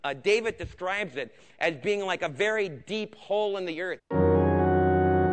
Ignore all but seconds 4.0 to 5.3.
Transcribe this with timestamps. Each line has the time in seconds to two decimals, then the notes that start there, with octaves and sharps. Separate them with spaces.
4.11 F2 D#3 F#3 C#4 A#4
4.35 G#4
4.59 F#4